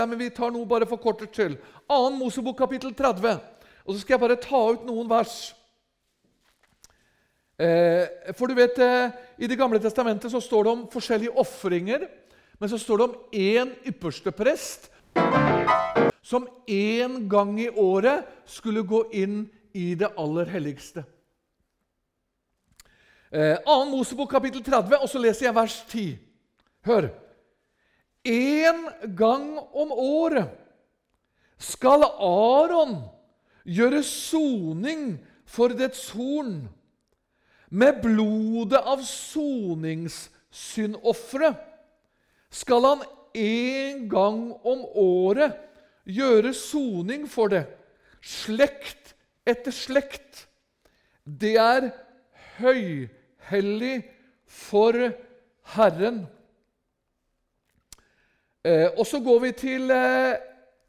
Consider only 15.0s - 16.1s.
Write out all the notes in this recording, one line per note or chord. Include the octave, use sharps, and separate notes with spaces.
E3 F#3 A#3 C4 C#4 E4
D2 C4 D4 C5 C6
A#1 F3 A4
E5 F#5 A5 B5 C6 D#6
C3 D#3 F3 G#3 A#3 C#4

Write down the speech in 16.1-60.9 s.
som én gang i året skulle gå inn i det aller helligste. Eh, 2. Mosebok kapittel 30, og så leser jeg vers 10. Hør. En gang om året skal Aron gjøre soning for dets horn med blodet av soningssyndofre skal han en gang om året gjøre soning for det, slekt etter slekt. Det er høyhellig for Herren. Eh, og så går vi til eh,